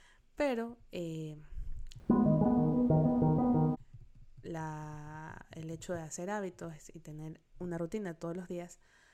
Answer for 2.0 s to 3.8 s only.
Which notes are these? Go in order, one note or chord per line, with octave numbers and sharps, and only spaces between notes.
G#3 B3
D#3
G#3
B3
D#3
B3
D#3
B3
D#3
B3
D#3